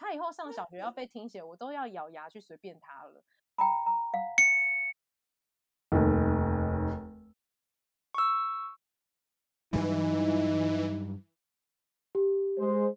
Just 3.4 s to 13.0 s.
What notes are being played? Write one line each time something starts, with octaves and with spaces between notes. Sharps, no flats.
G5 A#5 B5
A#5
F5 F#5
C#7
F1 D#2
C#6 E6
G2 E3 F#3 G3 D#4
G4
G#3 C5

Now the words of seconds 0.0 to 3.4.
他以后上小学要 背听写，我都要咬牙去随便他了。